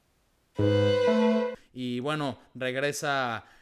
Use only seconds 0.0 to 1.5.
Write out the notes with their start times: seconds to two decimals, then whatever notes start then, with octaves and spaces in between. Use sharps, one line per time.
0.59 G#2 B4 C5
1.07 A3